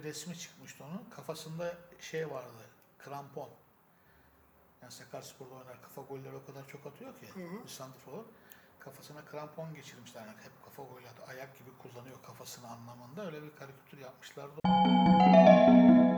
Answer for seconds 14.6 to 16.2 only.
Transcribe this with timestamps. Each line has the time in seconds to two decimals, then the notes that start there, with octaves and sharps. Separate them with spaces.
14.64 F#3 G#5
14.85 B3 G#5
15.06 F#3 G#5
15.20 F#5
15.26 B3
15.33 E5
15.47 F#3 D#5
15.68 B3
15.89 F#3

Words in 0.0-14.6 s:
bir resmi çıkmıştı onun. Kafasında şey vardı. Krampon. Yani Sakaryaspor'da oynar. Kafa golleri o kadar çok atıyor ki. Bir santrfor. Kafasına krampon geçirmişler. Yani hep kafa golü atıyor. Ayak gibi kullanıyor kafasını anlamında. Öyle bir karikatür yapmışlardı.